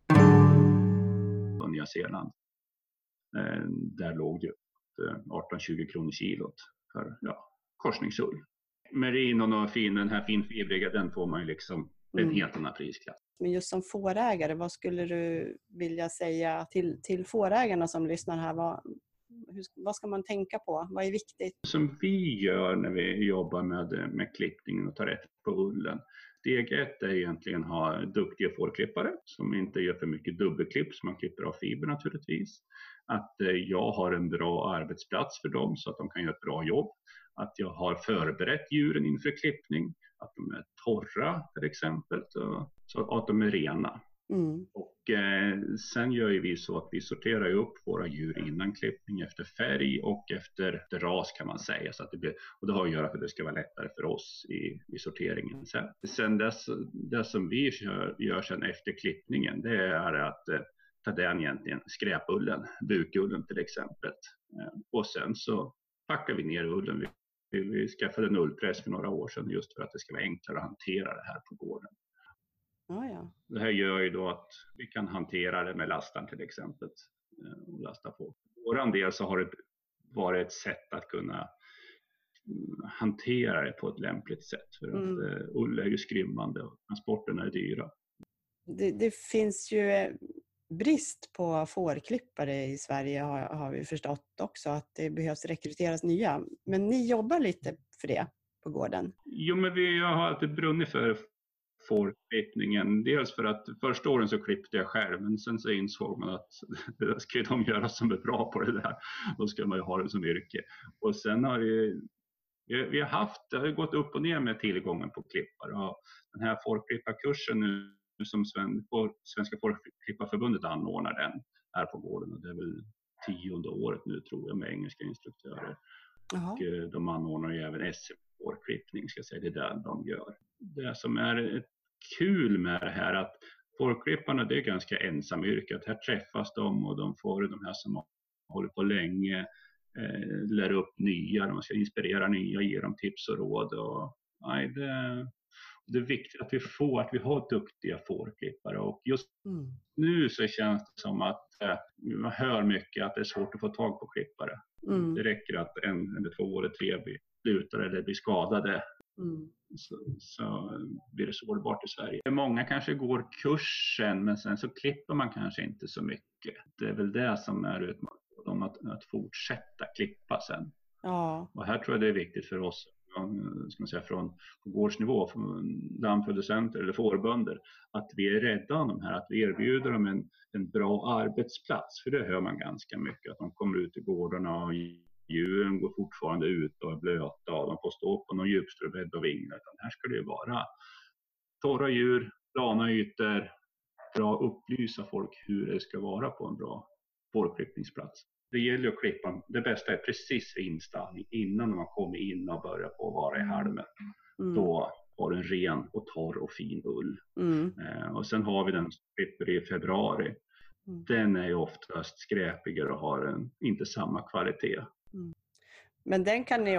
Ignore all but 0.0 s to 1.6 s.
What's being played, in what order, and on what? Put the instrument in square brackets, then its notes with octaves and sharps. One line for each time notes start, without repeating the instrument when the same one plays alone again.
[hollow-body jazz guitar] D#3
[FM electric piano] G#2 F#3 D4 G#4 [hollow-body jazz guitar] D3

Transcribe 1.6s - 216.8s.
och Nya Zeeland. Eh, där låg det eh, 18-20 kronor kilot för ja, korsningsull. Merinon och fin, den här finfibriga, den får man ju liksom det är en mm. helt annan prisklass. Men just som fårägare, vad skulle du vilja säga till, till fårägarna som lyssnar här? Vad, hur, vad ska man tänka på? Vad är viktigt? Som vi gör när vi jobbar med, med klippningen och tar rätt på ullen. Steg ett är egentligen att ha duktiga fårklippare som inte gör för mycket dubbelklipp så man klipper av fiber naturligtvis. Att eh, jag har en bra arbetsplats för dem så att de kan göra ett bra jobb. Att jag har förberett djuren inför klippning att de är torra till exempel, så att de är rena. Mm. Och eh, sen gör vi så att vi sorterar upp våra djur innan klippning efter färg och efter ras kan man säga. Så att det blir, och det har att göra för att det ska vara lättare för oss i, i sorteringen sen. Sen dess, det som vi gör, gör sen efter klippningen det är att eh, ta den egentligen skräpullen, bukullen till exempel. Eh, och sen så packar vi ner ullen. Vi skaffade en ullpress för några år sedan just för att det ska vara enklare att hantera det här på gården. Oh ja. Det här gör ju då att vi kan hantera det med lastaren till exempel. Eh, och lasta på. För vår del så har det varit ett sätt att kunna mm, hantera det på ett lämpligt sätt. För att mm. uh, ull är ju skrymmande och transporterna är dyra. det, det finns ju brist på fårklippare i Sverige har, har vi förstått också, att det behövs rekryteras nya. Men ni jobbar lite för det på gården? Jo, men vi har alltid brunnit för fårklippningen. Dels för att första åren så klippte jag själv, men sen så insåg man att det ska de göra som är bra på det där. Då ska man ju ha det som yrke. Och sen har vi vi har haft, det har gått upp och ner med tillgången på klippare. Den här fårklipparkursen nu som Svenska Fårklipparförbundet anordnar den här på gården och det är väl tionde året nu tror jag med engelska instruktörer. Aha. Och eh, de anordnar ju även SM-fårklippning, ska jag säga, det är det de gör. Det som är kul med det här att fårklipparna det är ganska ensamyrket. Här träffas de och de får de här som hållit på länge, eh, lär upp nya, de ska inspirera nya, ge dem tips och råd. Och, nej, det, det är viktigt att vi får, att vi har duktiga fårklippare och just mm. nu så känns det som att eh, man hör mycket att det är svårt att få tag på klippare. Mm. Det räcker att en eller två eller tre slutar eller blir skadade mm. så, så blir det sårbart i Sverige. Många kanske går kursen men sen så klipper man kanske inte så mycket. Det är väl det som är utmaningen, att, att fortsätta klippa sen. Ja. Och här tror jag det är viktigt för oss ska man säga, från gårdsnivå, från lammproducenter eller fårbönder, att vi är rädda om de här, att vi erbjuder dem en, en bra arbetsplats. För det hör man ganska mycket, att de kommer ut i gårdarna och djuren går fortfarande ut och är blöta och de får stå på någon djupströbädd och vingla. Utan här ska det ju vara torra djur, plana ytor, bra upplysa folk hur det ska vara på en bra fårklippningsplats det gäller att klippa, det bästa är precis vid installning, innan man kommer in och börjar på att vara i halmen. Mm. Då har du en ren och torr och fin ull. Mm. Eh, och sen har vi den som klipper i februari. Mm. Den är ju oftast skräpigare och har en, inte samma kvalitet. Mm. Men den kan ni